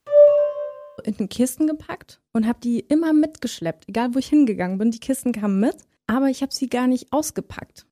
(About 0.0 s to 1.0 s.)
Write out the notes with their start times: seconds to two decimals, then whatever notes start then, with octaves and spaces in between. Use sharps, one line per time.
0.07 D5
0.17 D5
0.27 C#5
0.37 C5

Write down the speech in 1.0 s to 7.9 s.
in den Kisten gepackt und habe die immer mitgeschleppt, egal wo ich hingegangen bin. Die Kisten kamen mit, aber ich habe sie gar nicht ausgepackt.